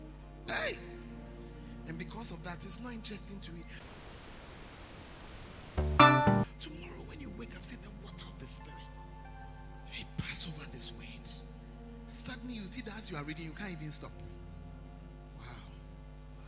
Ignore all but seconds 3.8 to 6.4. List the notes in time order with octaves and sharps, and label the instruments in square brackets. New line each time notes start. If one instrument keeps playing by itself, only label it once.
[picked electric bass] D2
[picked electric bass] C3 [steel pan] D4 D6 E6
[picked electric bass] D2 A#2 G3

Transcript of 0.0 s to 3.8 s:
Hey! And because of that, it's not interesting to read.